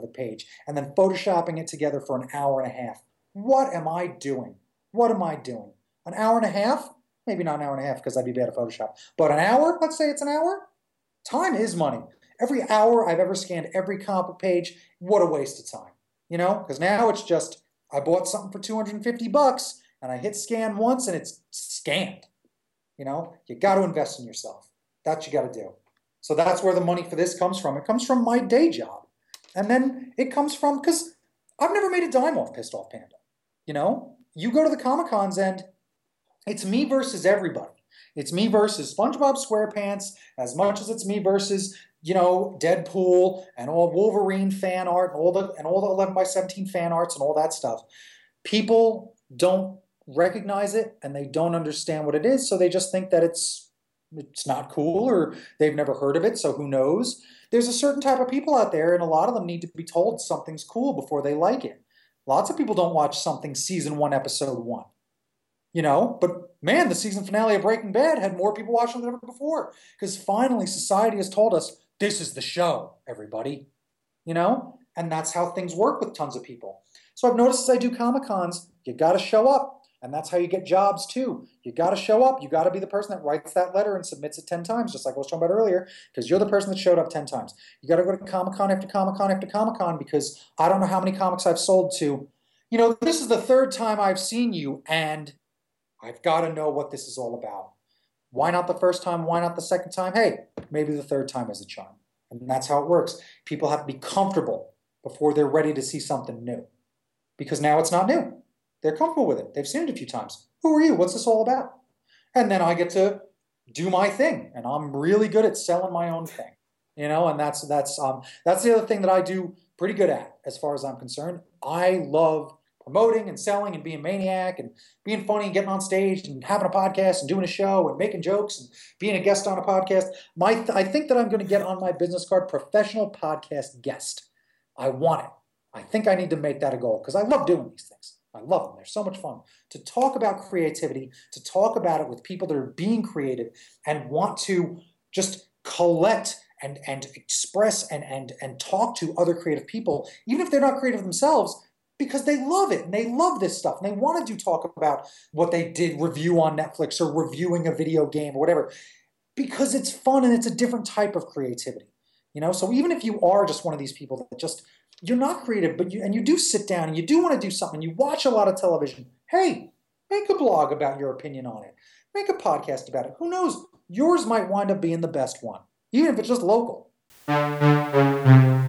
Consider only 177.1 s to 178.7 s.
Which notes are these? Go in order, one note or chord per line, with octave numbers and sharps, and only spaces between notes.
D3
D3
C#3
C3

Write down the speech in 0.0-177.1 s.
of the page and then photoshopping it together for an hour and a half. What am I doing? What am I doing? An hour and a half? Maybe not an hour and a half because I'd be bad at Photoshop. But an hour? Let's say it's an hour? Time is money. Every hour I've ever scanned every comic page, what a waste of time. You know, because now it's just I bought something for 250 bucks and I hit scan once and it's scanned. You know, you got to invest in yourself. That you got to do. So that's where the money for this comes from. It comes from my day job. And then it comes from, because I've never made a dime off Pissed Off Panda. You know, you go to the Comic Cons and it's me versus everybody. It's me versus SpongeBob SquarePants as much as it's me versus you know Deadpool and all Wolverine fan art and all the and all the 11 by 17 fan arts and all that stuff. People don't recognize it and they don't understand what it is, so they just think that it's it's not cool or they've never heard of it, so who knows? There's a certain type of people out there, and a lot of them need to be told something's cool before they like it. Lots of people don't watch something season one, episode one. You know, but man, the season finale of Breaking Bad had more people watching than ever before because finally society has told us this is the show, everybody. You know, and that's how things work with tons of people. So I've noticed as I do Comic Cons, you got to show up. And that's how you get jobs too. You got to show up. You got to be the person that writes that letter and submits it 10 times, just like I was talking about earlier, because you're the person that showed up 10 times. You got to go to Comic Con after Comic Con after Comic Con because I don't know how many comics I've sold to. You know, this is the third time I've seen you, and I've got to know what this is all about. Why not the first time? Why not the second time? Hey, maybe the third time is a charm. And that's how it works. People have to be comfortable before they're ready to see something new. Because now it's not new. They're comfortable with it. They've seen it a few times. Who are you? What's this all about? And then I get to do my thing, and I'm really good at selling my own thing. You know, and that's that's um, that's the other thing that I do pretty good at, as far as I'm concerned. I love promoting and selling and being maniac and being funny and getting on stage and having a podcast and doing a show and making jokes and being a guest on a podcast. My, th- I think that I'm going to get on my business card professional podcast guest. I want it. I think I need to make that a goal because I love doing these things. I love them. They're so much fun to talk about creativity, to talk about it with people that are being creative and want to just collect and, and express and, and, and talk to other creative people, even if they're not creative themselves, because they love it and they love this stuff and they want to do talk about what they did review on Netflix or reviewing a video game or whatever because it's fun and it's a different type of creativity. You know, so even if you are just one of these people that just you're not creative, but you and you do sit down and you do want to do something, you watch a lot of television. Hey, make a blog about your opinion on it. Make a podcast about it. Who knows? Yours might wind up being the best one, even if it's just local.